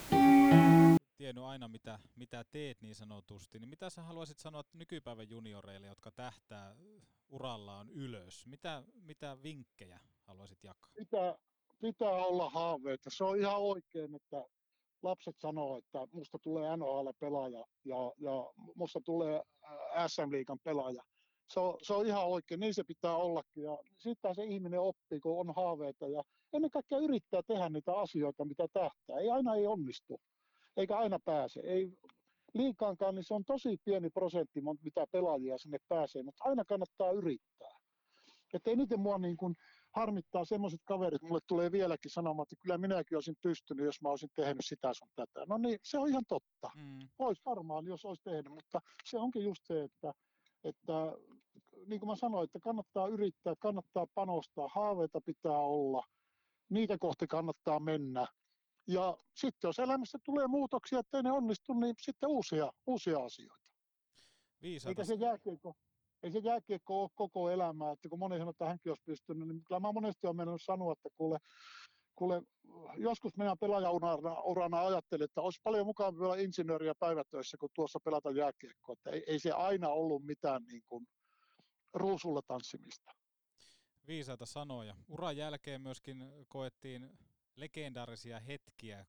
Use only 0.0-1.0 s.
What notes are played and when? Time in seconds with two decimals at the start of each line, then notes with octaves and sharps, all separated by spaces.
0.12 C#4 G4
0.51 E3